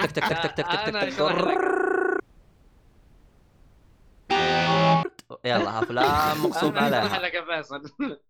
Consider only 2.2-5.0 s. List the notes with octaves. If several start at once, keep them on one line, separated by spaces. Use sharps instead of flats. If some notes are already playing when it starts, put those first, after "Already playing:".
F2 E3 B3 G4 A#5
G#3 C#4 E4 C#6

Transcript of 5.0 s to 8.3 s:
يلا افلام مغصوب عليها لك يا فيصل